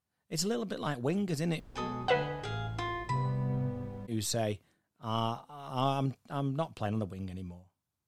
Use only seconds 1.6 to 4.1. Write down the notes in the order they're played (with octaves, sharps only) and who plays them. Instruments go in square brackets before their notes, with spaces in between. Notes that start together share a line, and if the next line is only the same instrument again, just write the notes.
[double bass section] B2 F#3 G#3 [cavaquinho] G#4 A4 D#6
[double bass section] D3 A3 [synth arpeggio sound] B4 E5 F#5 [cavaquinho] D#5 G#5
[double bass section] A1 [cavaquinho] G#4 F5
[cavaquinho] F4
[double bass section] G#2 G3 B3 [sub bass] C3 [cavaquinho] B5